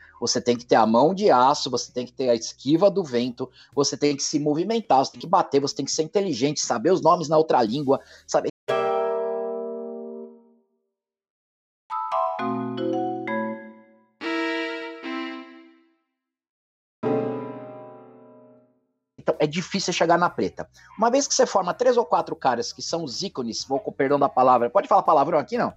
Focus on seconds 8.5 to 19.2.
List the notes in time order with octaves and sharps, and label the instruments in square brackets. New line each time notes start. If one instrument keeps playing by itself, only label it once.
[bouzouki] G3 A#3 E5 G5
[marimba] A5 B5 D#6 E6
E5 F#5 G#5 B5 C6 D6
B2 A3 C4 F#4 F5 D#6
E4 F#4 C5
F#5
A3 C#5 B5 G#6
[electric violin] E4 A#4
C4 E4
[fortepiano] B2 D3 G#3 A3 C4 C#4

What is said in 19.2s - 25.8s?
Então é difícil chegar na preta. Uma vez que você forma três ou quatro caras que são os ícones, vou com perdão da palavra, pode falar palavrão aqui não?